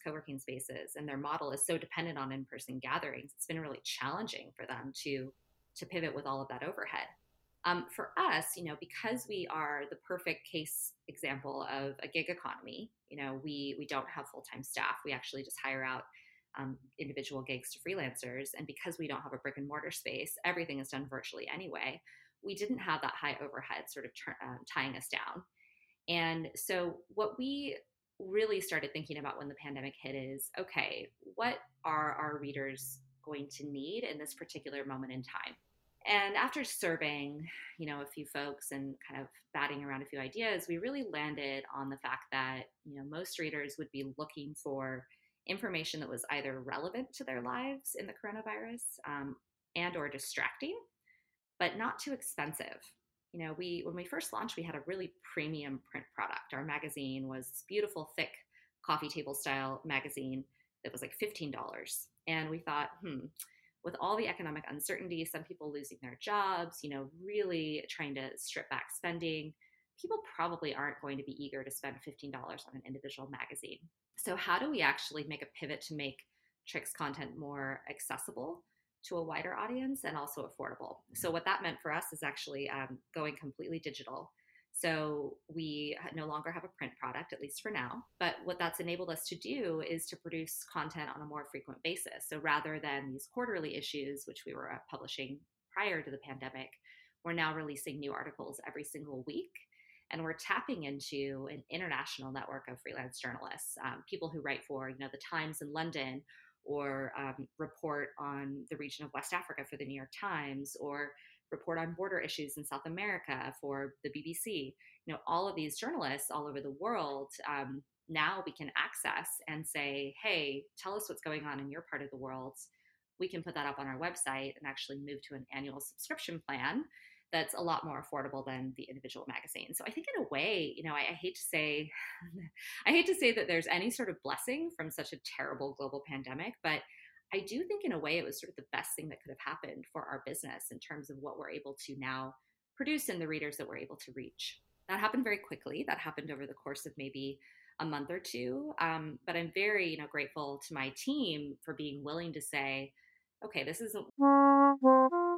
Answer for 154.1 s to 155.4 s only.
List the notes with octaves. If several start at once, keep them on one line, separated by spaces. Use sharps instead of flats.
C#4
C4
F4